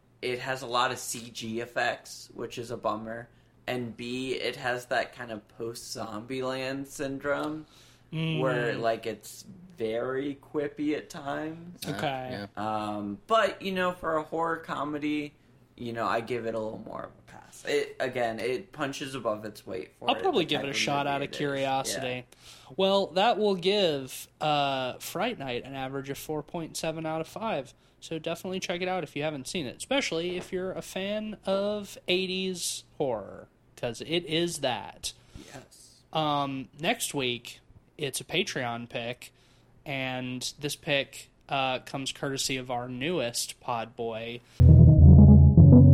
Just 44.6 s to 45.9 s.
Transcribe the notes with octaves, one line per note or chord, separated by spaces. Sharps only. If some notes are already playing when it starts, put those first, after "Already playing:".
Already playing: E2 B2
D#3
E3
D#3
E2 C#3
F#3
G#3
G#3
F#2 C#3 E3
B3